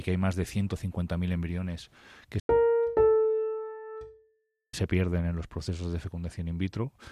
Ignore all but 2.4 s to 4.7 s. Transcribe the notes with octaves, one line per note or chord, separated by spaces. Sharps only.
A#4
A4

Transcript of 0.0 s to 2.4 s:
que hay más de 150.000 embriones que